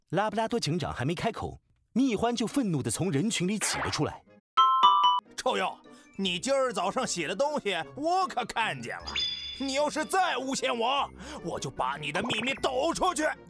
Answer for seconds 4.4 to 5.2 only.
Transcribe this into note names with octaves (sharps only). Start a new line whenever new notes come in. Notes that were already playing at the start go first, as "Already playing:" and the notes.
C6 E6
B5 D6
B5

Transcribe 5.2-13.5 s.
臭鼬，你今儿早上写的东西我可看见了，你要是再诬陷我，我就把你的秘密抖出去。